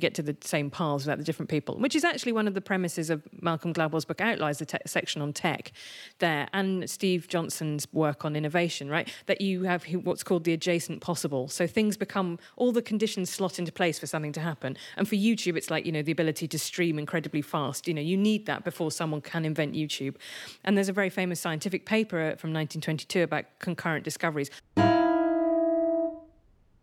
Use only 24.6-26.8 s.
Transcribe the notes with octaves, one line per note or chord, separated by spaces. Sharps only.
D#4 E4 F5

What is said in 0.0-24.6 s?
get to the same paths without the different people, which is actually one of the premises of Malcolm Gladwell's book Outliers, the te- section on tech there, and Steve Johnson's work on innovation, right? That you have what's called the adjacent possible. So things become, all the conditions slot into place for something to happen. And for YouTube, it's like, you know, the ability to stream incredibly fast. You know, you need that before someone can invent YouTube. And there's a very famous scientific paper uh, from 1922 about concurrent discoveries.